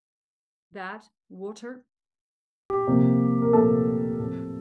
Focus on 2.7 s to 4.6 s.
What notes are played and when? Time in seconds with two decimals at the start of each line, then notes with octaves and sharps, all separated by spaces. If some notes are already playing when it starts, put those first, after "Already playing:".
Already playing: G4
2.87 C3 F3 A#3
3.42 A#4
3.53 C3 F3 A3 A#3 A4
4.19 A2 F3 A3 C4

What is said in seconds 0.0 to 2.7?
that water